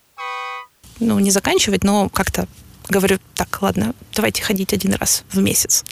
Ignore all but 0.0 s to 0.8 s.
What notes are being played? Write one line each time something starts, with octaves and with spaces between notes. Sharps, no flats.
B4 G5 B5 C#6 D#6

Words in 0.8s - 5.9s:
ну, не заканчивать, но как-то говорю, так, ладно, давайте ходить один раз в месяц.